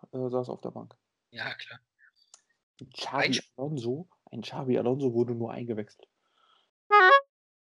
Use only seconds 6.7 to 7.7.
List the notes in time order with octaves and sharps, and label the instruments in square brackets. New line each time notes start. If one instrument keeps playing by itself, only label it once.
[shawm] G#4
F#4
C#5